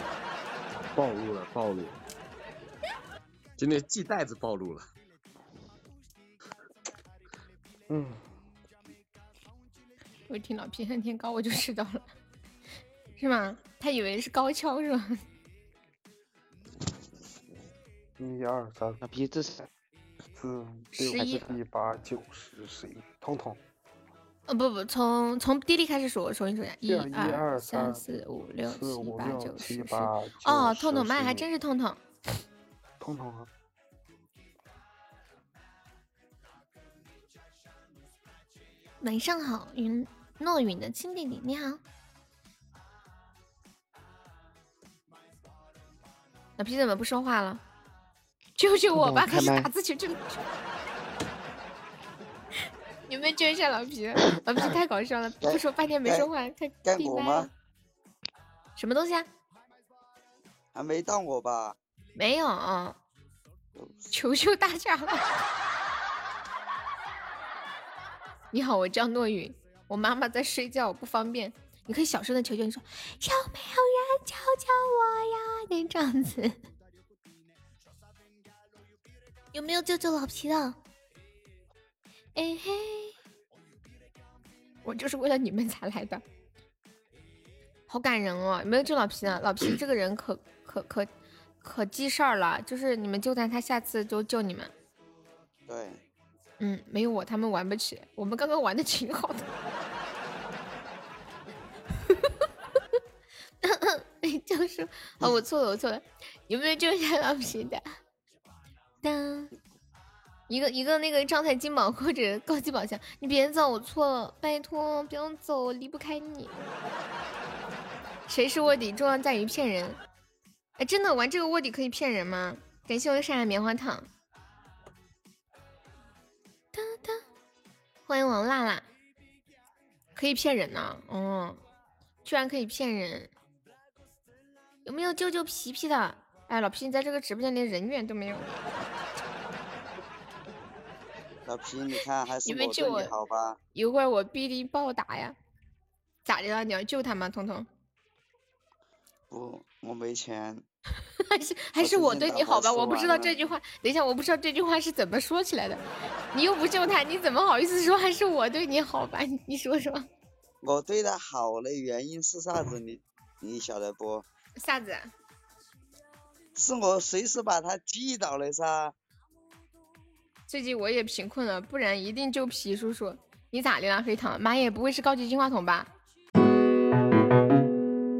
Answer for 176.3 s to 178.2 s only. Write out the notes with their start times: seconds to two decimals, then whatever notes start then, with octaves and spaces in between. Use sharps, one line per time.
176.35 A2 G#3 B3 F#4
176.92 B2
177.12 A2
177.31 B2
177.50 C#3